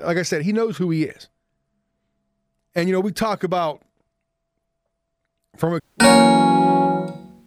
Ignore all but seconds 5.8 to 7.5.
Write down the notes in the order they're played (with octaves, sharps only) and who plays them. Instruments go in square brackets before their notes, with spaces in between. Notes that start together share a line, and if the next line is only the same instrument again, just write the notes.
[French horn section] E3 F#3 [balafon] A#3 F#5 [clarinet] C#4 [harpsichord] A#4 C#5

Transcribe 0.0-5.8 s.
like I said, he knows who he is. And, you know, we talk about from a